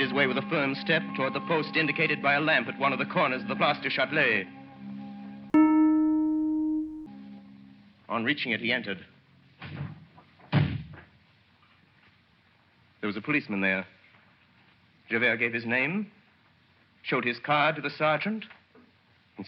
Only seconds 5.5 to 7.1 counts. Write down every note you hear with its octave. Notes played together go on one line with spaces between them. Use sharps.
D#4